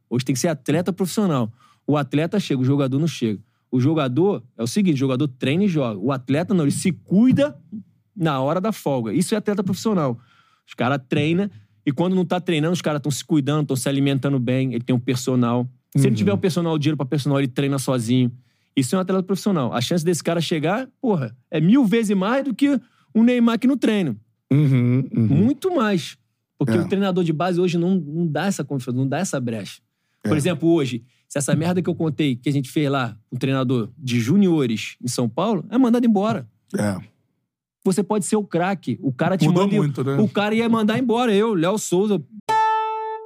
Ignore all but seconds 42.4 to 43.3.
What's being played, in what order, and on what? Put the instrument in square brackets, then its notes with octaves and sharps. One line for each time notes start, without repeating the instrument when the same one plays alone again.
[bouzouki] A4